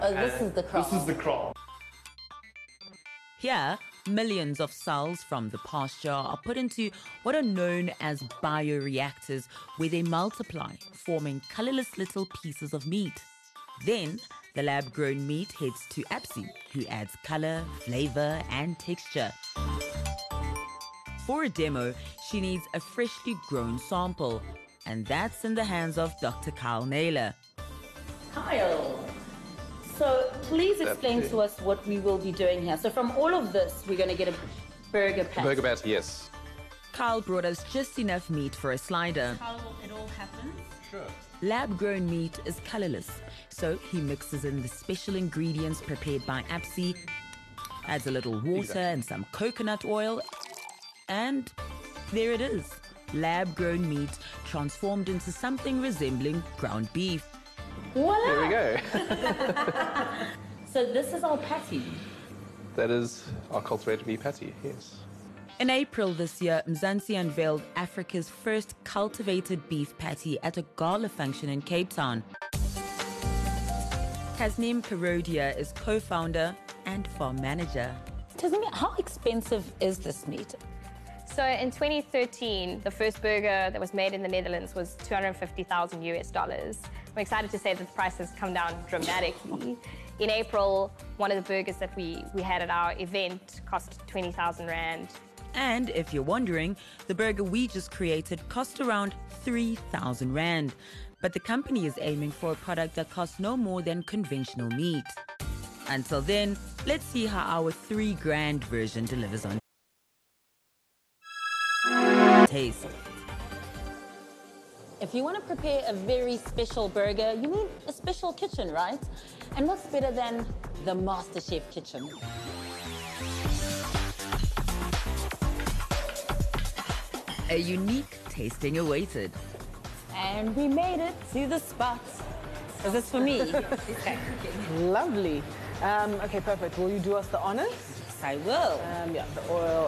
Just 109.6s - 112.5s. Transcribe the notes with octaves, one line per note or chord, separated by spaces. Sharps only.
E6 G#6
G#3 B3 F4 F#4